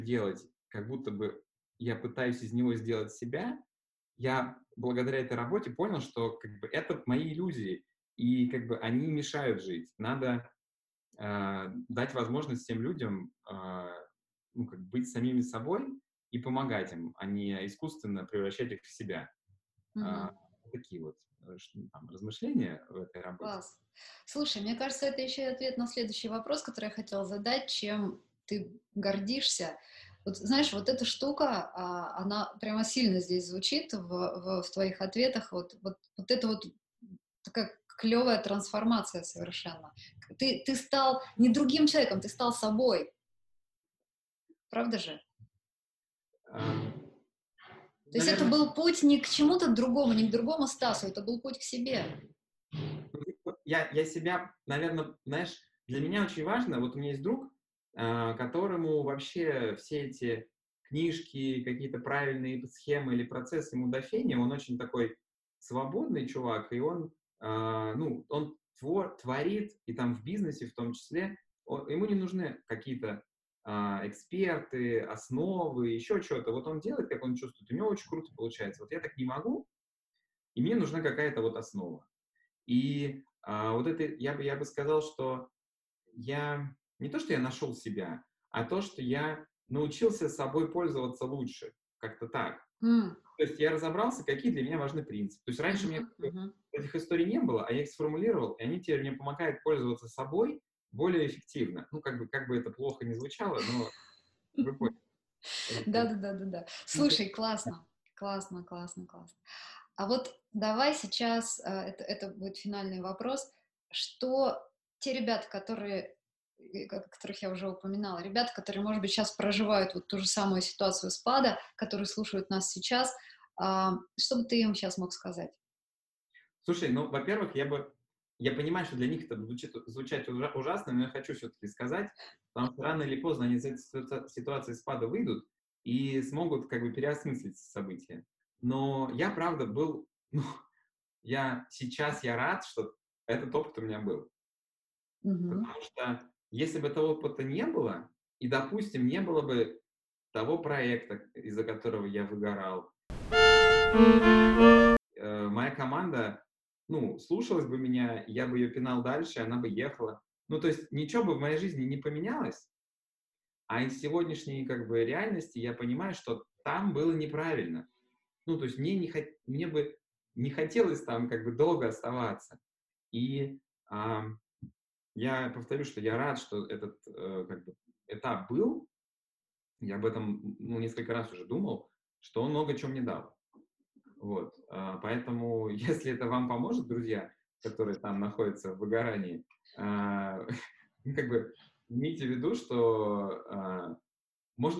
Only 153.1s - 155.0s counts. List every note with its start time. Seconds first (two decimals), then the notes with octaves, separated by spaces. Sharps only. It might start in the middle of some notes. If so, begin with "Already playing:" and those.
153.34 A4 F5
153.92 A3 A#3
154.23 A3 F4
154.59 A#3 D5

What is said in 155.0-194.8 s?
э, моя команда, ну, слушалась бы меня, я бы ее пинал дальше, она бы ехала. Ну, то есть ничего бы в моей жизни не поменялось, а из сегодняшней как бы реальности я понимаю, что там было неправильно. Ну, то есть мне, не, мне бы не хотелось там как бы долго оставаться. И а, я повторю, что я рад, что этот э, как бы, этап был. Я об этом ну, несколько раз уже думал, что он много чего мне дал. Вот. А, поэтому, если это вам поможет, друзья, которые там находятся в выгорании, а, как бы имейте в виду, что, а, может